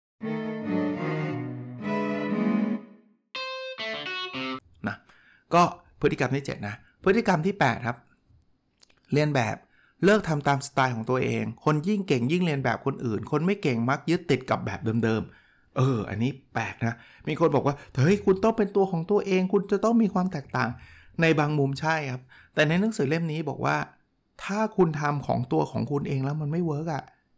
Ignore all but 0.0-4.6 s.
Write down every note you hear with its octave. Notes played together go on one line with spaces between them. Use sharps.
D#3 A3 A4
G#2 F#3 D4 A4 D#5
D#3 F3 D4 F#4 F5
B2
D3 G#3 D4 B4 E5
E3 G3 G#3 A#3 B3 C#4
C5
A3
D3
F#4
C3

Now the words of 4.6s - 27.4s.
นะก็ พฤติกรรมที่ 7 นะ พฤติกรรมที่ 8 ครับ เลียนแบบเลิกทำตามสไตล์ของตัวเอง คนยิ่งเก่งยิ่งเลียนแบบคนอื่น คนไม่เก่งมักยึดติดกับแบบเดิมๆ เออ อันนี้แปลกนะมีคนบอกว่า เฮ้ย คุณต้องเป็นตัวของตัวเอง คุณจะต้องมีความแตกต่างในบางมุมใช่ครับแต่ในหนังสือเล่มนี้บอกว่า ถ้าคุณทำของตัวของคุณเองแล้วมันไม่ work อะ